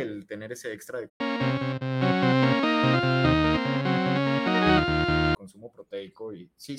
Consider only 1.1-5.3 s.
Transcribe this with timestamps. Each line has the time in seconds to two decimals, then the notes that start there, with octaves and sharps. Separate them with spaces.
1.20 A#3 C#4
1.40 C3 C#4
1.61 C3
1.81 C3
2.01 F#3 C#4
2.22 C3 C4
2.42 A#3 C#4
2.63 A#3 D#4
2.83 C3
2.94 F4
3.03 C3
3.24 D#2 D#4
3.44 A#3
3.54 C4
3.65 C#3
3.85 F#3 C4
4.06 C#3
4.16 C#4
4.26 A#3
4.46 F#3 D#4
4.54 A#4
4.62 G#4
4.66 D#2 F#4
4.77 F4
4.88 D#2
5.08 D#2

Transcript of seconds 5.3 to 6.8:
consumo proteico y sí,